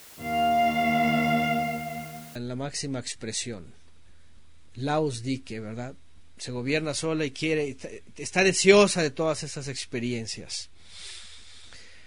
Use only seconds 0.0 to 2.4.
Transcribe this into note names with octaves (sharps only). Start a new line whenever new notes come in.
D#2 F5